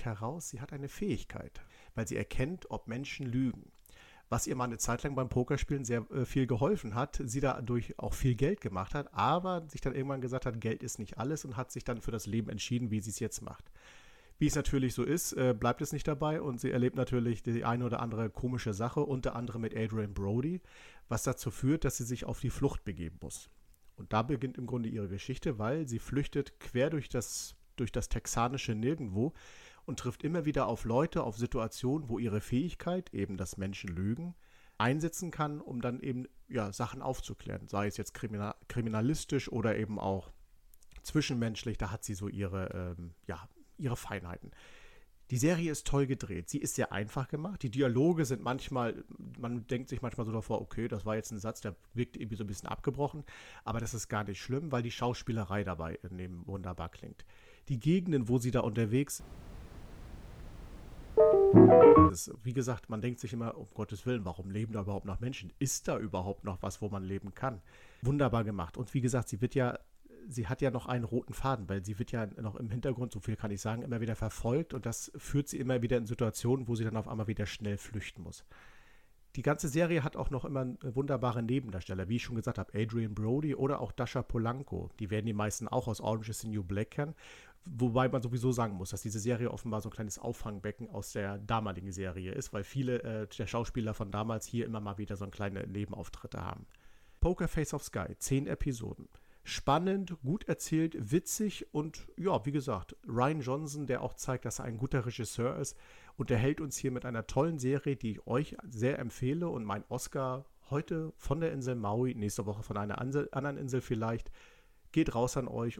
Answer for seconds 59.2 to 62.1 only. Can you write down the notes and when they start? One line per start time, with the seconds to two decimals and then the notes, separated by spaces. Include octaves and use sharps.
61.17 A4 D#5
61.33 G4
61.53 A2 F#3 A#3 C4 E4 F#4
61.68 B4 E5 F#5
61.81 D4 G#4 A#4 E6
61.96 F2 D#4 C#6